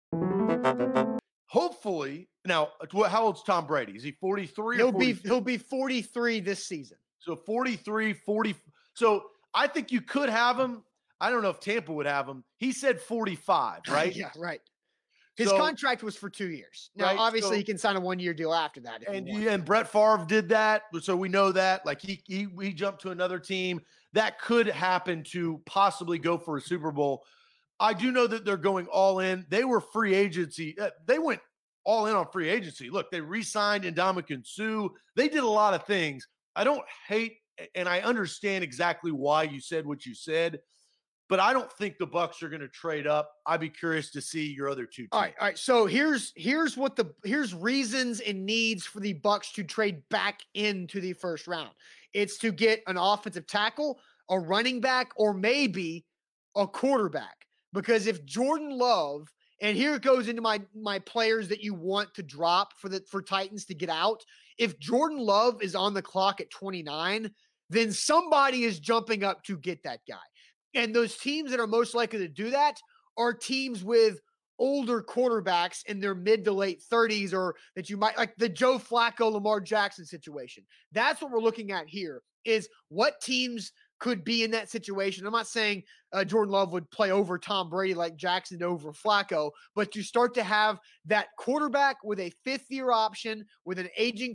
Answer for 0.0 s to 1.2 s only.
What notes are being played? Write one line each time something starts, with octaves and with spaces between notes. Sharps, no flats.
E3
F#3
G3
A3
E3 B3
C3
B2 C4
C3 A3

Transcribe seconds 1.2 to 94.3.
hopefully. Now, how old's Tom Brady? Is he 43? He'll be he'll be 43 this season. So 43, 40. So I think you could have him I don't know if Tampa would have him. He said 45, right? yeah, right. His so, contract was for two years. Now, right, obviously, so, he can sign a one year deal after that. and yeah, and Brett Favre did that, so we know that. Like he he he jumped to another team. That could happen to possibly go for a Super Bowl. I do know that they're going all in. They were free agency. Uh, they went all in on free agency. Look, they re-signed Ndamukong Suh. They did a lot of things. I don't hate, and I understand exactly why you said what you said but I don't think the Bucs are going to trade up. I'd be curious to see your other two. Teams. All right, all right. So here's here's what the here's reasons and needs for the Bucs to trade back into the first round. It's to get an offensive tackle, a running back, or maybe a quarterback. Because if Jordan Love and here it goes into my my players that you want to drop for the for Titans to get out. If Jordan Love is on the clock at 29, then somebody is jumping up to get that guy. And those teams that are most likely to do that are teams with older quarterbacks in their mid to late 30s or that you might like the Joe Flacco Lamar Jackson situation. That's what we're looking at here is what teams could be in that situation. I'm not saying uh, Jordan Love would play over Tom Brady like Jackson over Flacco, but you start to have that quarterback with a fifth year option with an aging